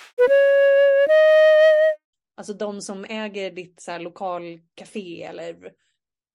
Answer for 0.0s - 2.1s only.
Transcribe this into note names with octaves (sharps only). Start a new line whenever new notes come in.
B4
C#5
D#5